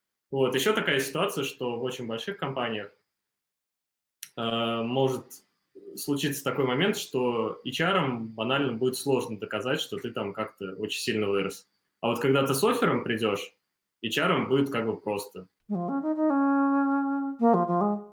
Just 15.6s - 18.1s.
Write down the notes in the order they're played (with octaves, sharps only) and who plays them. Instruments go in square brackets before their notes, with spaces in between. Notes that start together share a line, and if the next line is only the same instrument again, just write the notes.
[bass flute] G#3
F3
C#4
D#4
D#4
C#4
A#3
F3
F3
G#3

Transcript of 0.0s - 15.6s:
Вот, еще такая ситуация, что в очень больших компаниях может случиться такой момент, что HR банально будет сложно доказать, что ты там как-то очень сильно вырос. А вот когда ты с оффером придешь, HR будет как бы просто.